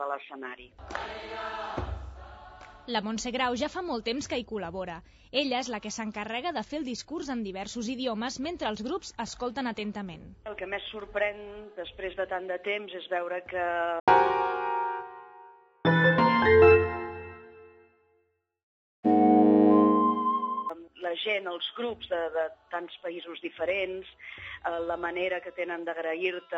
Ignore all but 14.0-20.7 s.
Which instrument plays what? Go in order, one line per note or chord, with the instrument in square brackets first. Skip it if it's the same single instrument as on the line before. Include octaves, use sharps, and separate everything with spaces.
[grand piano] F#4 G4 A#4 C5 F#5 G#5
[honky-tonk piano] E3 B4 [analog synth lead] A6
[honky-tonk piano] C5
[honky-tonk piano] A#3 [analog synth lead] C6
[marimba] F2 A4 [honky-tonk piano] G6 A#6
[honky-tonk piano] F4 [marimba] G#5 [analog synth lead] E6
[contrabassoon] G#2 [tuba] A#3 [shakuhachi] F#5
[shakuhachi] C6